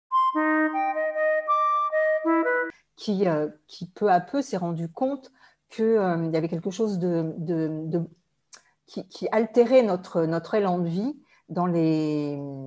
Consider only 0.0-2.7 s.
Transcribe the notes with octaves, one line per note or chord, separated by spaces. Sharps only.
C6
D#4
G5
D#5
D#5
D6
D#5
E4
B4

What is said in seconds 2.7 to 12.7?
qui, qui peu à peu s'est rendue compte qu'il y avait quelque chose de, de, de qui, qui, altérait notre, notre élan de vie dans les,